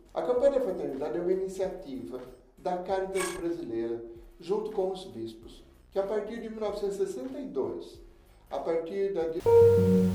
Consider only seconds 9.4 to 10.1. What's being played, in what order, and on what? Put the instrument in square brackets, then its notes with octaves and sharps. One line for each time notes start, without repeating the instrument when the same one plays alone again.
[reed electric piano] G2 A#4
G2
F#3